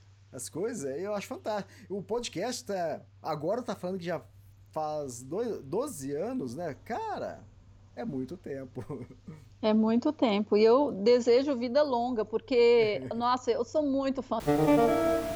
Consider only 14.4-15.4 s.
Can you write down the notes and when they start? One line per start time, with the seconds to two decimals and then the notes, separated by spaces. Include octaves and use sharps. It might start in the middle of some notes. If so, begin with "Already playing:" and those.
14.47 D3
14.57 D#3
14.67 D4
14.77 A#3
14.87 E4